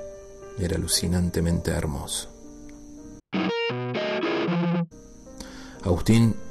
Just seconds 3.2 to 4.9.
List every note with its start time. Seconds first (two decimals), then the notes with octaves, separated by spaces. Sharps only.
3.34 G2 F#3 D#4 E4
3.49 A#4
3.69 B2
3.95 A3 F#4 D#5
4.23 E4 F4 G#4 A#4 D#5
4.48 E3 F3